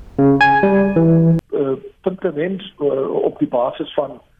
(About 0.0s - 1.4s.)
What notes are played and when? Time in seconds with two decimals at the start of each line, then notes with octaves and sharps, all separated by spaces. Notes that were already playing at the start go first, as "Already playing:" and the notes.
0.19 C#3
0.41 G#5
0.63 G3
0.96 E3